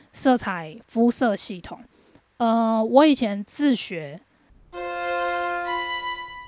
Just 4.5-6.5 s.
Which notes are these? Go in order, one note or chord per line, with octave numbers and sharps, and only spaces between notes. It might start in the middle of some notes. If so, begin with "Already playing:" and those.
F4 C5
B5